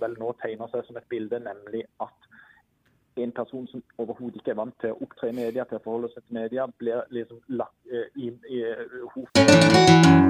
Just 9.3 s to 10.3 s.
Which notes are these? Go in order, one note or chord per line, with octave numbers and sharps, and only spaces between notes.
A2 C#4
D4
E3
D4
E3 F#4
E3
F#2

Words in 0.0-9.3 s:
vel nå tegner seg som et bilde, nemlig at en person som overhodet ikke er vant til å opptre i media, til å forholde seg til media, blir liksom lagt, eh, i, i, hun